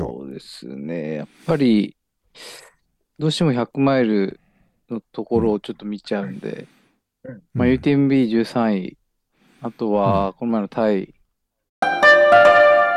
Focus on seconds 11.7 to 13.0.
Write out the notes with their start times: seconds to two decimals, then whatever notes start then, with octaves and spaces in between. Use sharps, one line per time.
11.82 G5
12.03 D5
12.32 F5
12.45 D5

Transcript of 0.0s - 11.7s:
うですね。やっぱり、どうしても100マイル のところをちょっと見ちゃうんで、まあ、うん UTMB13 位、あとは、この前のタイ